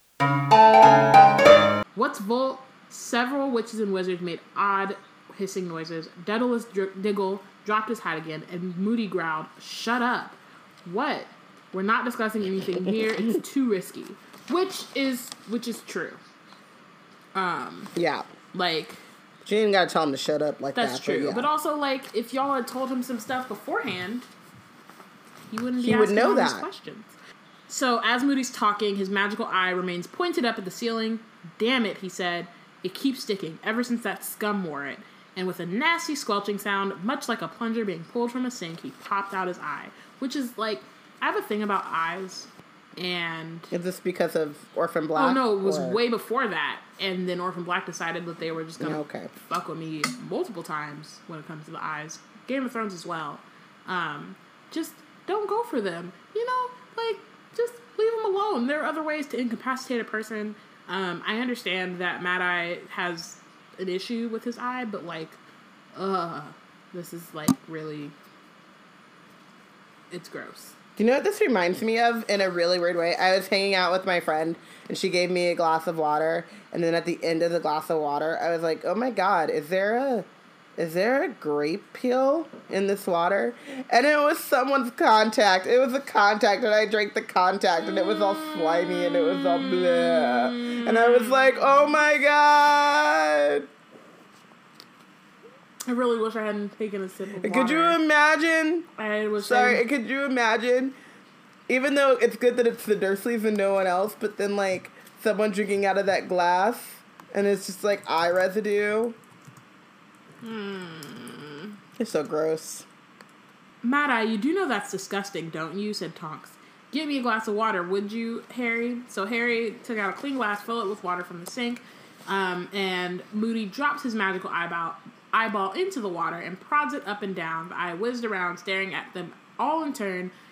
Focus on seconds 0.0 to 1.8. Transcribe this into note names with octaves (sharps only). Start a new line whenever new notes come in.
C#3
A3 A5
G5
C#3 G#5
G#3 G5
C#5
G#2 D5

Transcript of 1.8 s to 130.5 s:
What's Volt? Several witches and wizards made odd hissing noises. Daedalus Dr- Diggle dropped his hat again, and Moody growled, Shut up. What? We're not discussing anything here. It's too risky. Which is which is true. Um Yeah. Like She ain't gotta tell him to shut up like That's that. true. yeah. But also, like, if y'all had told him some stuff beforehand, he wouldn't be He would asking know all these that. questions. So as Moody's talking, his magical eye remains pointed up at the ceiling. Damn it, he said. It keeps sticking ever since that scum wore it. And with a nasty squelching sound, much like a plunger being pulled from a sink, he popped out his eye. Which is like, I have a thing about eyes. And Is this because of Orphan Black? Oh no, it was or- way before that. And then Orphan Black decided that they were just gonna Okay. fuck with me multiple times when it comes to the eyes. Game of Thrones as well. Um, just don't go for them. You know, like just leave them alone. There are other ways to incapacitate a person. Um, I understand that Mad Eye has an issue with his eye, but like, uh, this is like really, it's gross. Do you know what this reminds me of in a really weird way? I was hanging out with my friend and she gave me a glass of water and then at the end of the glass of water I was like, "Oh my god, is there a is there a grape peel in this water?" And it was someone's contact. It was a contact and I drank the contact and it was all slimy and it was all bleh. And I was like, "Oh my god." I really wish I hadn't taken a sip of water. Could you imagine? I was Sorry, could you imagine? Even though it's good that it's the Dursleys and no one else, but then like someone drinking out of that glass and it's just like eye residue. Hmm. It's so gross. Mad Eye, you do know that's disgusting, don't you? said Tonks. Get me a glass of water, would you, Harry? So Harry took out a clean glass, filled it with water from the sink, um, and Moody drops his magical eyeball, eyeball into the water and prods it up and down. The eye whizzed around, staring at them all in turn.